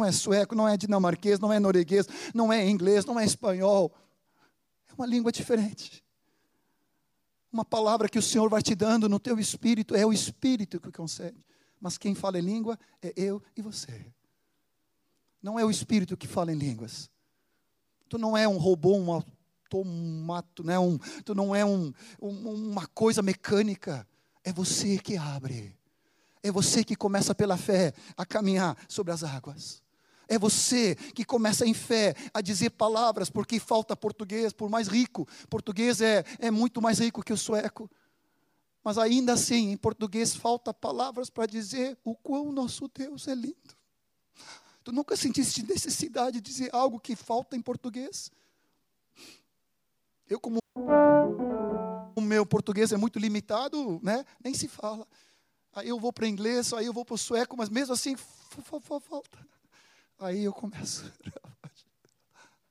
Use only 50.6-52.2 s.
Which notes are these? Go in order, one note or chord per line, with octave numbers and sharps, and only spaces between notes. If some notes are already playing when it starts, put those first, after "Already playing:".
B3
F#3 A3 D4
D3 F#3
F3 G#3
B3
A3
G#3
F#3 A3